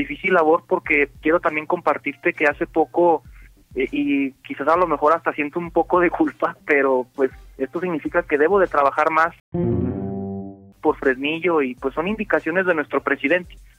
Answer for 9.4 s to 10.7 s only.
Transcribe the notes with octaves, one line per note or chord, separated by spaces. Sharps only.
F3
A#2
F#2
B2
G2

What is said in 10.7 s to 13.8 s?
por Fresnillo y pues son indicaciones de nuestro presidente,